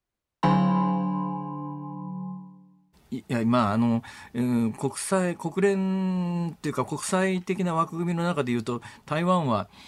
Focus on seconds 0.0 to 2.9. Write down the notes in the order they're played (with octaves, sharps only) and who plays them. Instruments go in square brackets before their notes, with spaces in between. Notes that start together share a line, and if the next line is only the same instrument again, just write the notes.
[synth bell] D3 F#3 D4 G#5 B5 C6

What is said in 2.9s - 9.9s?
いや、まあ、あの、うん、国際、国連っていうか国際的な枠組みの中で言うと、台湾は